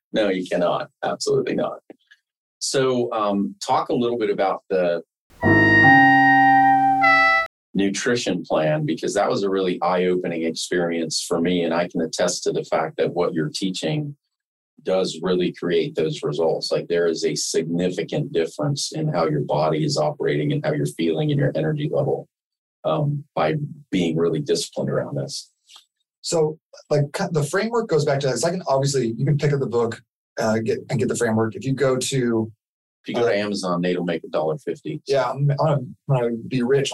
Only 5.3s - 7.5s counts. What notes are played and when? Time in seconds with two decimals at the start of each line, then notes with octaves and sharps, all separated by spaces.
5.43 G#1 G#2 E4 A#5
5.83 C#3 G5 A#6
7.03 E5